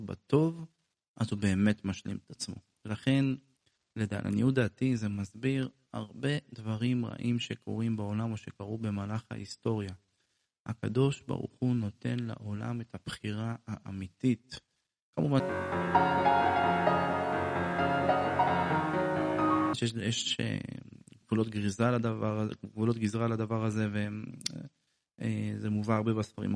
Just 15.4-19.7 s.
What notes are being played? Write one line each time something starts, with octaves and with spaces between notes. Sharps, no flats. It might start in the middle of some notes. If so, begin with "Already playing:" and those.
Already playing: C#3 F#3
F#1
F2
C#3 F#5 A#5
F#3
F5 G#5
F#1
F#5
F5
F2
C#3 D#5
F#3
F#1
F2
C#3 F5
F#3
D#5 F#5
F#1
F#5 A#5
F2
D#3
F#3
G#1
G#2 D#6
C#6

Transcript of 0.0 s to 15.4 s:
בטוב, אז הוא באמת משלים את עצמו. ולכן, לעניות דעתי, זה מסביר הרבה דברים רעים שקורים בעולם או שקרו במהלך ההיסטוריה. הקדוש ברוך הוא נותן לעולם את הבחירה האמיתית. כמובן